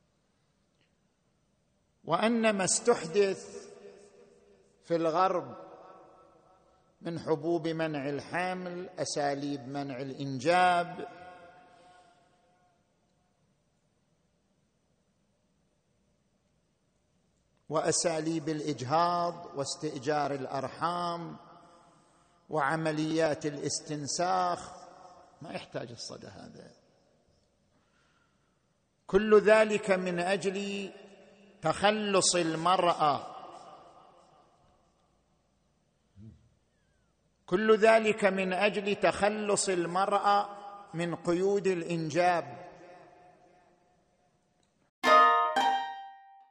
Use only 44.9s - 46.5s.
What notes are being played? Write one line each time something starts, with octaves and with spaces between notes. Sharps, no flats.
F4 A#4 D#5
G5 A#5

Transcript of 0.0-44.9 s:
وان ما استحدث في الغرب من حبوب منع الحمل أساليب منع الإنجاب. وأساليب الإجهاض واستئجار الأرحام. وعمليات الاستنساخ ما يحتاج الصدى هذا. كل ذلك من أجل تخلص المرأة. كل ذلك من أجل تخلص المرأة من قيود الإنجاب.